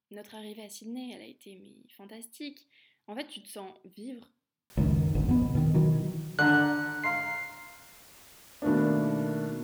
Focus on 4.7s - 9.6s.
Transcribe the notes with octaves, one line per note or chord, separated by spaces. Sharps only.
C#2 F#2 D#3
G#1 D2
F2 B2 B3
B2 D#3
D#3 E3 F#3
D3 A#5 F#6
F5 A#5 C6 C7
B2 D#3 A3 A#3 D4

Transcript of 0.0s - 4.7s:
Notre arrivée à Sydney, elle a été mais, fantastique. En fait, tu te sens vivre